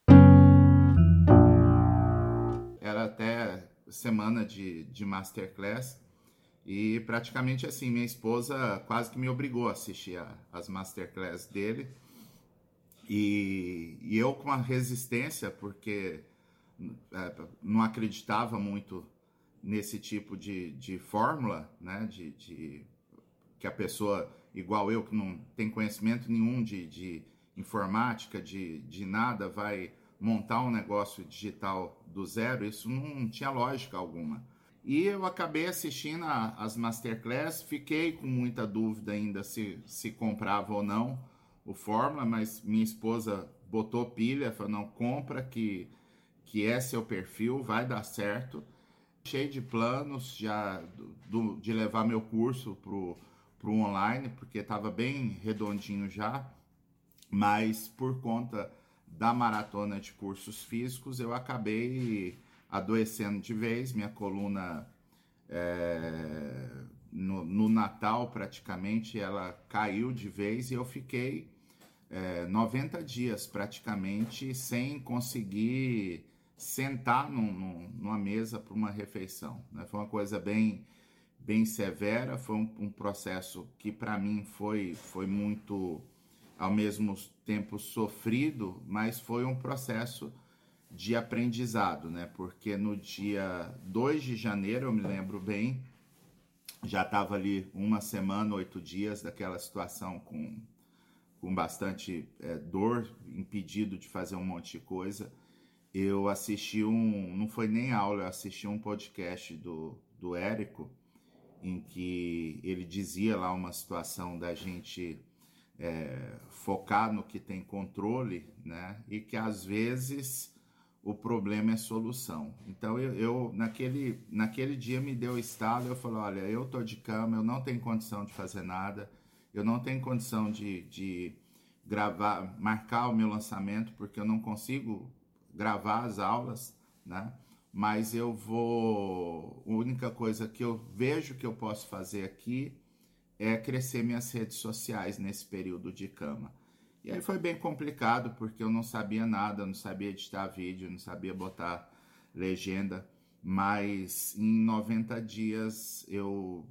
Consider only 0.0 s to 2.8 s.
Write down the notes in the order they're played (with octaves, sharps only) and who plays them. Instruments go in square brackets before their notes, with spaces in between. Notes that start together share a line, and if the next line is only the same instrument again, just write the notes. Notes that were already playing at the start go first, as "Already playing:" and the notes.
[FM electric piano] F#2 C#3 F#3 [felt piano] B3 C#4
[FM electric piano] F2 E3
[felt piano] A#1 D4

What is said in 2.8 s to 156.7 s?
Era até semana de, de masterclass. E praticamente assim, minha esposa quase que me obrigou a assistir a, as masterclass dele. E, e eu com a resistência, porque é, não acreditava muito nesse tipo de, de fórmula, né? De, de, que a pessoa, igual eu, que não tem conhecimento nenhum de, de informática, de, de nada, vai montar um negócio digital do zero, isso não tinha lógica alguma. E eu acabei assistindo as masterclass, fiquei com muita dúvida ainda se, se comprava ou não o Fórmula, mas minha esposa botou pilha, falou, não, compra que, que é seu perfil, vai dar certo cheio de planos já do, do, de levar meu curso pro, pro online, porque estava bem redondinho já, mas por conta da maratona de cursos físicos eu acabei adoecendo de vez, minha coluna é, no, no, Natal praticamente ela caiu de vez e eu fiquei é, 90 dias praticamente sem conseguir sentar num, num, numa mesa para uma refeição. Né? Foi uma coisa bem, bem severa, foi um, um processo que para mim foi, foi muito, ao mesmo tempo, sofrido, mas foi um processo de aprendizado, né? Porque no dia 2 de janeiro, eu me lembro bem, já estava ali uma semana, oito dias daquela situação com, com bastante é, dor, impedido de fazer um monte de coisa eu assisti um, não foi nem aula, eu assisti um podcast do, do Érico, em que ele dizia lá uma situação da gente é, focar no que tem controle, né? E que às vezes o problema é solução. Então eu, eu naquele, naquele dia me deu estalo, eu falei, olha, eu tô de cama, eu não tenho condição de fazer nada, eu não tenho condição de, de gravar, marcar o meu lançamento, porque eu não consigo gravar as aulas, né? Mas eu vou. A única coisa que eu vejo que eu posso fazer aqui é crescer minhas redes sociais nesse período de cama. E aí foi bem complicado porque eu não sabia nada, não sabia editar vídeo, não sabia botar legenda. Mas em 90 dias eu